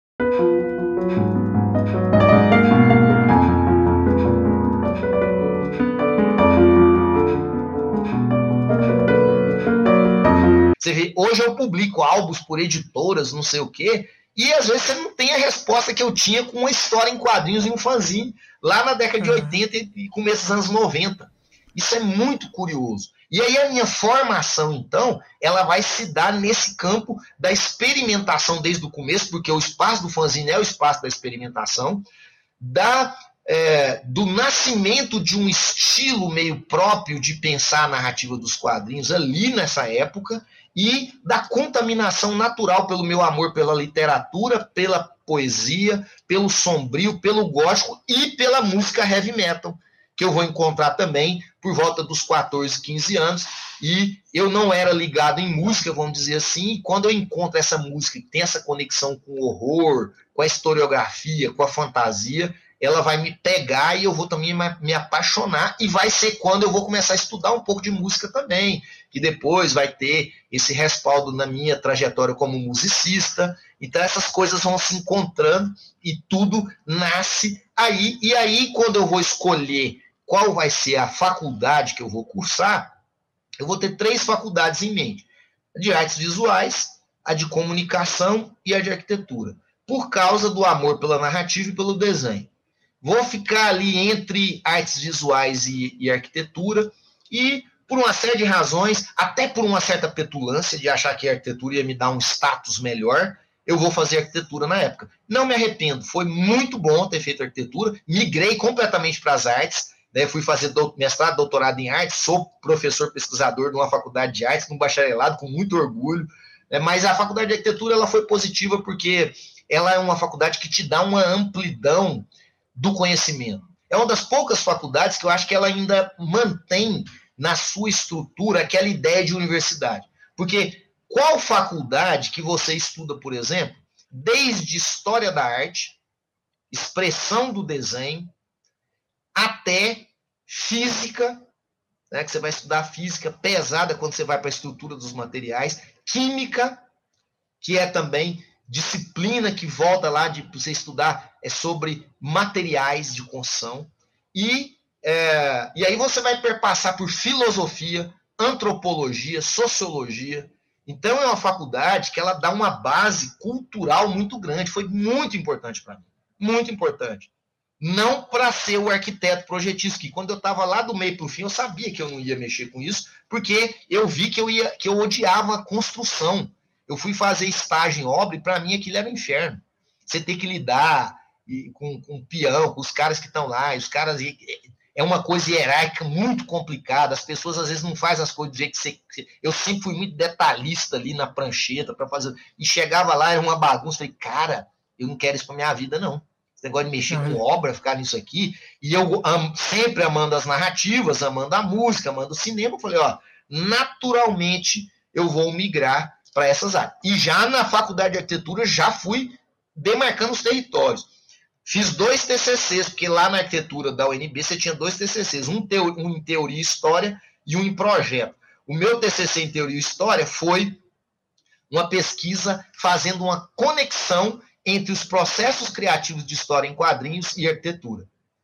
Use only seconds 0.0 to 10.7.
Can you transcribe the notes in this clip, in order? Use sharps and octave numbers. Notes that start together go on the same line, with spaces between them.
B3 B4
F3
F3
F3
F#3
G#2
B3
G#2
B3 D#5
F#3
G#2 D#5
D5
G#2 D#5
A#3 F5
B2
A#3 F5
A#3
F2 G#5
F2
F3
F2
G#3 B4
A#2
G#3
B3
F#3 D5
F#3 B4
D5
F#3 B4
D3
D3
B3
D3 D5
G#3
F2 D5
F3
F3
F3
D3
D3
B3
D3
G#3
B2
B3 D5
B2
A#3 D#5
D5
F#3 B4
D5
D3 B4
F#3
D3
A#3
F#3 D5
F#3
F2 D#5
F3